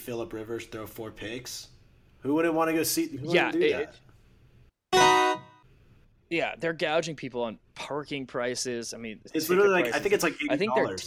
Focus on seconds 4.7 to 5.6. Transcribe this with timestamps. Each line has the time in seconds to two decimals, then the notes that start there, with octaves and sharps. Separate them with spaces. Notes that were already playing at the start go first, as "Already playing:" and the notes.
4.93 F#4
4.97 B4
5.01 D#4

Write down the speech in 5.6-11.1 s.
Yeah, they're gouging people on parking prices. I mean, It's literally like I think it's like I eighty think they're dollars.